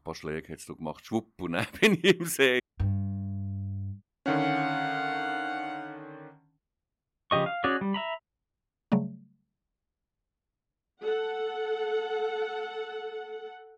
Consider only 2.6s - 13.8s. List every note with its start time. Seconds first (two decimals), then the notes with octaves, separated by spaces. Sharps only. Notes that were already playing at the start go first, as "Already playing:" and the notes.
2.80 G2
4.26 D3 D#3 C#4 F5 F#5
7.31 C#3 F3 G4 D#5 C#6
7.46 F5
7.64 C#4 F#4 G#4 D5
7.81 G3
7.94 E5 A#5 B5
8.92 C#3 F#3 G3 A3
11.03 A4 F#5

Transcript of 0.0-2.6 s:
ein paar Schlägen hat es gemacht, schwupp, und dann bin ich im See